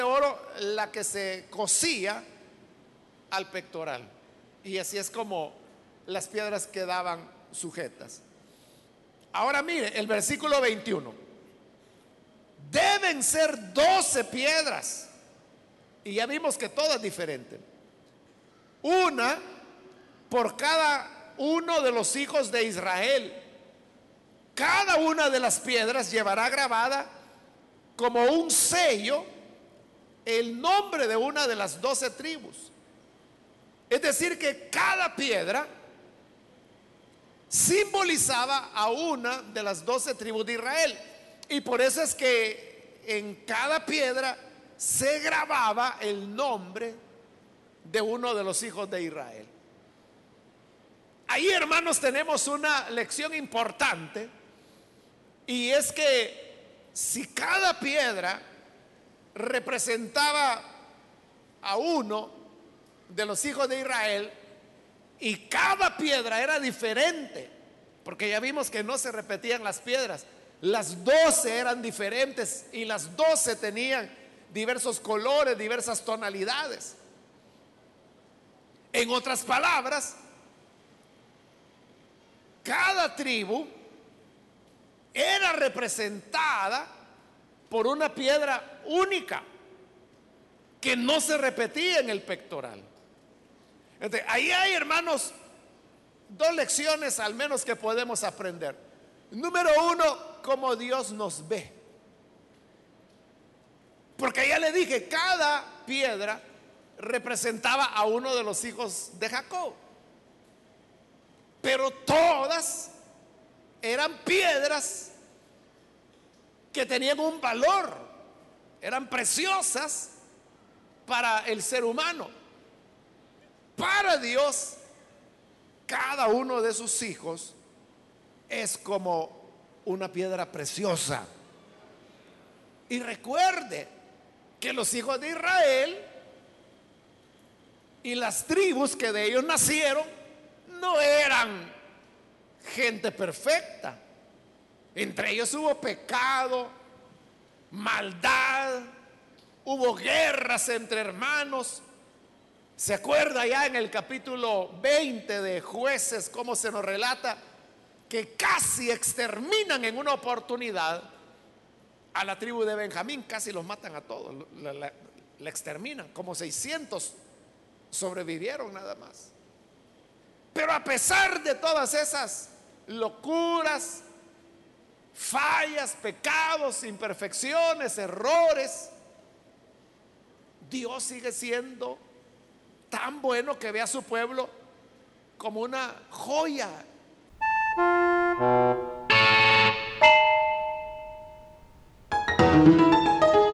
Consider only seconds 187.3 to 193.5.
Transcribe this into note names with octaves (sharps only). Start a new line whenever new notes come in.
A5
F4
B2
A4 C#5
D#5 A5 A#5 C7 E7 F#7
G#5
A#6
E2
D#3
E3
E4
A5
G#5
D#5
G#4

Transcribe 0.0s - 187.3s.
oro la que se cosía al pectoral. Y así es como las piedras quedaban sujetas. Ahora mire, el versículo 21. Deben ser 12 piedras. Y ya vimos que todo es diferente. Una por cada uno de los hijos de Israel. Cada una de las piedras llevará grabada como un sello el nombre de una de las doce tribus. Es decir, que cada piedra simbolizaba a una de las doce tribus de Israel. Y por eso es que en cada piedra se grababa el nombre de uno de los hijos de Israel. Ahí, hermanos, tenemos una lección importante y es que si cada piedra representaba a uno de los hijos de Israel y cada piedra era diferente, porque ya vimos que no se repetían las piedras, las doce eran diferentes y las doce tenían diversos colores, diversas tonalidades. En otras palabras, cada tribu era representada por una piedra única que no se repetía en el pectoral. Ahí hay, hermanos, dos lecciones al menos que podemos aprender. Número uno, cómo Dios nos ve. Porque ya le dije, cada piedra representaba a uno de los hijos de Jacob. Pero todas eran piedras que tenían un valor, eran preciosas para el ser humano. Para Dios, cada uno de sus hijos es como una piedra preciosa. Y recuerde que los hijos de Israel y las tribus que de ellos nacieron no eran gente perfecta. Entre ellos hubo pecado, maldad, hubo guerras entre hermanos. ¿Se acuerda ya en el capítulo 20 de jueces cómo se nos relata que casi exterminan en una oportunidad a la tribu de Benjamín? Casi los matan a todos, la, la exterminan, como 600 sobrevivieron nada más. Pero a pesar de todas esas locuras, fallas, pecados, imperfecciones, errores, Dios sigue siendo tan bueno que ve a su pueblo como una joya,